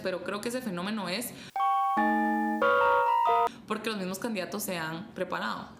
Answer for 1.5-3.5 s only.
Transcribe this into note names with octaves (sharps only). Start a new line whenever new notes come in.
G5 C#6
A3 D#4 G#5 A6
B4 C#5 B5 C#6 D#6 F6
A#5
A#5 B5
A#4 F5 D#6